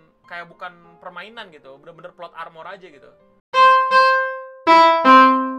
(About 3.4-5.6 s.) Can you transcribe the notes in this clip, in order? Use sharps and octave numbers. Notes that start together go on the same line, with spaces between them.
C5
C5
E4
C4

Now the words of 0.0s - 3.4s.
kayak bukan permainan gitu bener-bener plot armor aja gitu.